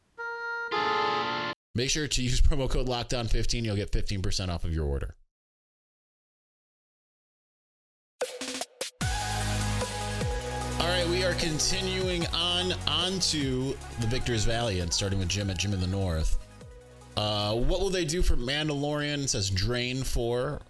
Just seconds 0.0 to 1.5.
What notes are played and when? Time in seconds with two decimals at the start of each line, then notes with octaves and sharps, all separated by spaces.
0.18 A#4
0.72 D4 F4 G#4 A4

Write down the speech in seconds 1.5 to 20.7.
Make sure to use promo code LOCKEDON15. You'll get 15% off of your order. We are continuing on onto the Victor's Valiant, starting with Jim at Jim in the North. Uh, what will they do for Mandalorian? It says Drain 4.